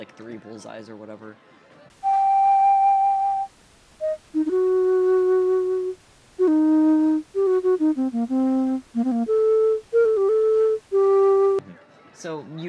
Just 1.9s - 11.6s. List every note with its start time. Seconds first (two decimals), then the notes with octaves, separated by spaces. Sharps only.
2.04 G5
4.01 D#5
4.34 D#4
4.46 D#4
4.51 F#4
6.39 F#4
6.48 D#4
7.35 G4
7.47 F#4
7.63 F#4
7.80 D#4
7.96 C4
8.13 A#3
8.29 C4
8.95 A#3
9.04 C4
9.12 A#3
9.28 A4
9.93 A#4
10.05 A4
10.17 G4
10.29 A4
10.92 G4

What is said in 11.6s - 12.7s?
So you